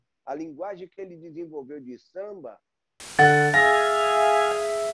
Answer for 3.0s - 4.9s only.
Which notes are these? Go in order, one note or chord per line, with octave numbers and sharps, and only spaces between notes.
D3 F#5 A6
G#4 E5 F5 G#5 A#6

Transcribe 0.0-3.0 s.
a linguagem que ele desenvolveu de samba